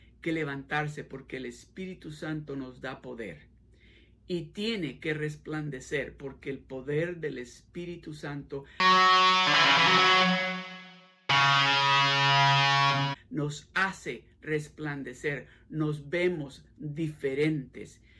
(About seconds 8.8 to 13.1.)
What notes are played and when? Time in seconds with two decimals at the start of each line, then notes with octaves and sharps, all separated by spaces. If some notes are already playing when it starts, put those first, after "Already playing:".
Already playing: F#3
9.47 D3
9.54 E3
9.65 C#3
9.77 E3
9.88 F#3
9.99 F#3
11.30 C#3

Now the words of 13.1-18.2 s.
nos hace resplandecer. Nos vemos diferentes